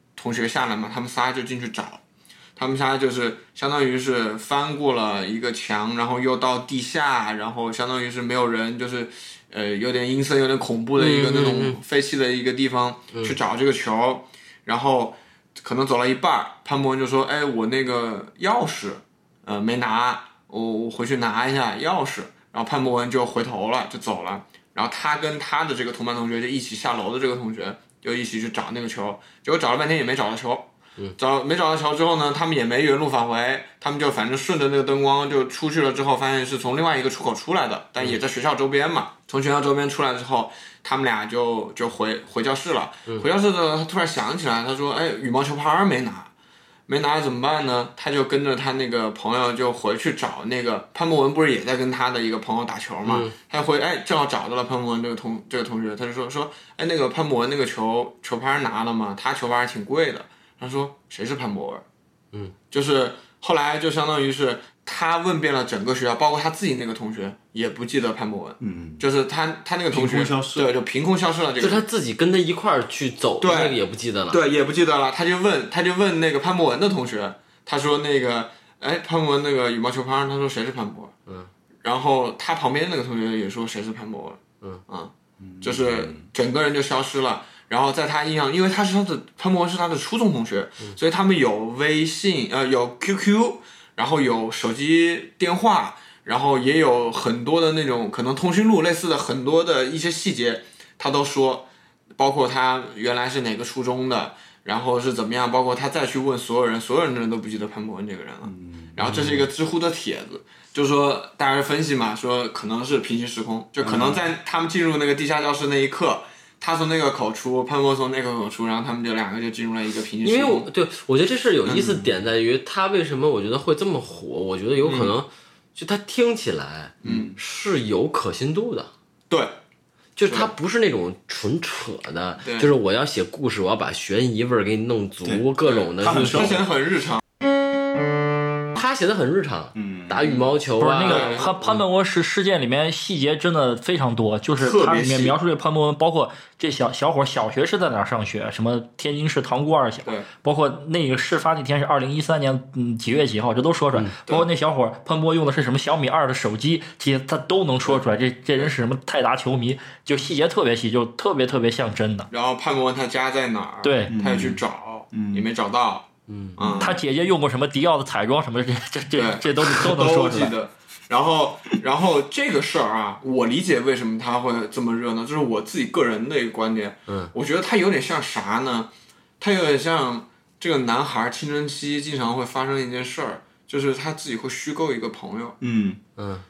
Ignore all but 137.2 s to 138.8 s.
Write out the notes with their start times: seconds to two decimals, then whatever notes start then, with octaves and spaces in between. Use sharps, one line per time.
137.42 C#4
137.96 D3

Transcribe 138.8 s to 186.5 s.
他写的很日常，嗯。打羽毛球啊，不是那个他潘潘本温事事件里面细节真的非常多，就是特别它里面细描述这潘本温，包括这小小伙小学是在哪上学，什么天津市塘沽二小，对。包括那个事发那天是二零一三年嗯几月几号，这都说出来。包括那小伙潘波用的是什么小米二的手机，这些他都能说出来。这这人是什么泰达球迷，就细节特别细，就特别特别像真的。然后潘博文他家在哪儿？对他也去找，也没找到。嗯他姐姐用过什么迪奥的彩妆什么的，这这这对这都都能说出来。记得。然后，然后这个事儿啊，我理解为什么他会这么热闹，就是我自己个人的一个观点。嗯，我觉得他有点像啥呢？他有点像这个男孩青春期经常会发生一件事儿，就是他自己会虚构一个朋友。嗯。嗯。